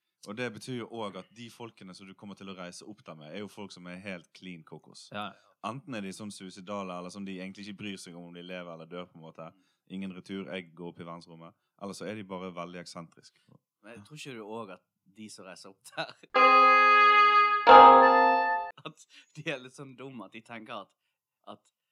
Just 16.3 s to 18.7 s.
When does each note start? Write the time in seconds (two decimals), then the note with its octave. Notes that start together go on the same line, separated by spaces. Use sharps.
16.36 C4 G#4
17.67 A#3 C4 G#4
18.02 A5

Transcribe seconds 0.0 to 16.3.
Og det betyr jo òg at de folkene som du kommer til å reise opp der med, er jo folk som er helt clean kokos. Ja, Enten er de sånn suicidale, eller sånn de egentlig ikke bryr seg om om de lever eller dør. på en måte. Ingen retur, jeg går opp i verdensrommet. Eller så er de bare veldig eksentriske. Men jeg tror ikke du òg at de som reiser opp der,